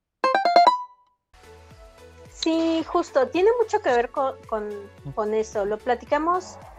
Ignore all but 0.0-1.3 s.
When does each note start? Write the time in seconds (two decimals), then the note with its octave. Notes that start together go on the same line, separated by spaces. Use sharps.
0.24 C5
0.34 G5
0.45 F5
0.56 F5
0.67 B5